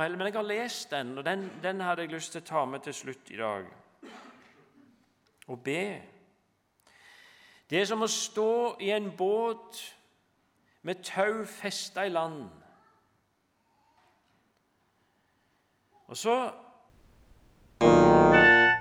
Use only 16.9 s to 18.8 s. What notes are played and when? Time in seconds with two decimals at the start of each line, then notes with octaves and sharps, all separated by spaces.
17.81 B1 A#2 D#3
18.33 F#5 A5